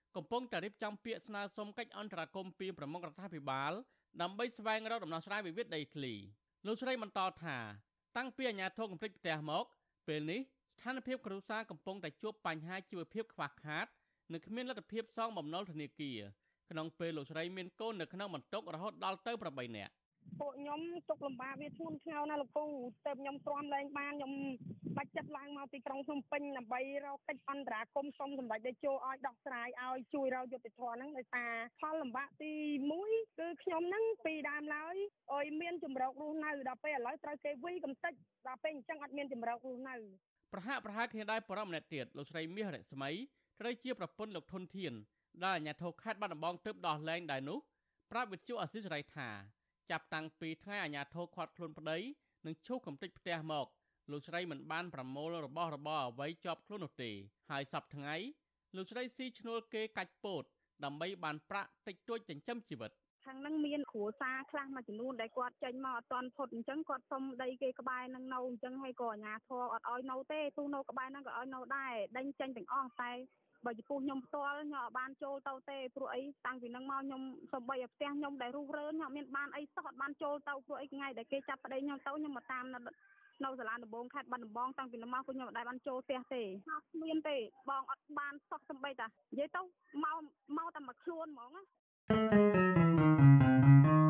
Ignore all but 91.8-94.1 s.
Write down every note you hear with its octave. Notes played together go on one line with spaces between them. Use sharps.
A3
G#3
F#3
E3
D#3
C#3
C3
C#3
D#3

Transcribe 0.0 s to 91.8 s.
កំពុងតែរៀបចំពាក្យស្នើសុំកិច្ចអន្តរាគមន៍ពីប្រមុខរដ្ឋាភិបាលដើម្បីស្វែងរកដំណោះស្រាយវិវាទដីធ្លីលោកស្រីបន្តថាតាំងពីអាញាធរកំភ្លេចផ្ទះមកពេលនេះស្ថានភាពគ្រួសារកំពុងតែជួបបញ្ហាជីវភាពខ្វះខាតនិងគ្មានលទ្ធភាពសងបំណុលធនាគារ ក្នុងពេលលោកស្រីមានកូននៅក្នុងបន្ទុករហូតដល់ទៅ8នាក់ ពួកខ្ញុំទុកលំបាកវាធ្ងន់ធ្ងរណាស់លោកពូទៅខ្ញុំទ្រាំលែងបានខ្ញុំបាច់ចិត្តឡើងមកពីក្រុងភ្នំពេញដើម្បីរកកិច្ចអន្តរាគមន៍សុំសម្ដេចតេជោឲ្យដោះស្រាយឲ្យជួយរកយុត្តិធម៌ហ្នឹងដោយសារផលលំបាកទី 1គឺខ្ញុំហ្នឹងពីដើមឡើយ ឲ្យមានជំរករស់នៅដល់ពេលឥឡូវត្រូវគេវិកំតិចដល់ពេលអញ្ចឹងអត់មានជំរករស់នៅប្រហាក់ប្រហែលគ្នាដែរបរិមម្នាក់ទៀតលោកស្រីមាសរស្មីត្រូវជាប្រពន្ធលោកធុនធានដែលអាជ្ញាធរខេត្តបាត់ដំបងទើបដោះលែងដែរនោះប្រាប់វិទ្យុអាស៊ីសេរីថាចាប់តាំងពីថ្ងៃអាជ្ញាធរខាត់ខ្លួនប្តីនិងឈូសកំទេចផ្ទះមកលោកស្រីមិនបានប្រមូលរបស់របរអ្វីជាប់ខ្លួននោះទេហើយសប្តាហ៍ថ្ងៃលោកស្រីស៊ីឈ្នួលគេកាច់ពោតដើម្បីបានប្រាក់តិចតួចចិញ្ចឹមជីវិតខាងហ្នឹងមានគ្រួសារខ្លះមួយចំនួនដែលគាត់ចេញមកអត់ទាន់ផុតអញ្ចឹងគាត់សុំដីគេក្បែរហ្នឹងនៅអញ្ចឹងហើយក៏អាជ្ញាធរអត់ឲ្យនៅទេទូនៅក្បែរហ្នឹងក៏ឲ្យនៅដែរដេញចេញទាំងអស់តែបើចំពោះខ្ញុំផ្ទាល់ខ្ញុំអត់បានចូលទៅទេព្រោះអីតាំងពីនឹងមកខ្ញុំសំបីឲ្យផ្ទះខ្ញុំដែលរុះរើខ្ញុំអត់មានបានអីសោះអត់បានចូលទៅព្រោះអីថ្ងៃដែលគេចាប់ប្តីខ្ញុំទៅខ្ញុំមកតាមនៅនៅសាលាដំបងខេត្តបាត់ដំបងតាំងពីមកខ្ញុំមិនដែលបានចូលផ្ទះទេអត់មានទេបងអត់បានសោះសំបីតានិយាយទៅមកមកតែមកខ្លួនហ្មងណា